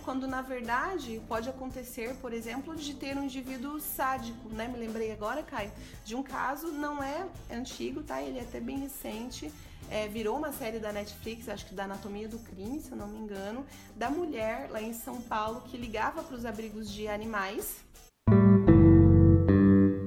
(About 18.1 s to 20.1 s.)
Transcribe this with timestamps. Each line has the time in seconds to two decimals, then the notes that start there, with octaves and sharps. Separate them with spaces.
18.28 A2 G3
18.67 F#1 A2 E3
19.49 G2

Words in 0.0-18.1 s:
Quando na verdade pode acontecer, por exemplo, de ter um indivíduo sádico, né? Me lembrei agora, Caio, de um caso não é antigo, tá? Ele é até bem recente. É, virou uma série da Netflix, acho que da Anatomia do Crime, se eu não me engano, da mulher lá em São Paulo que ligava para os abrigos de animais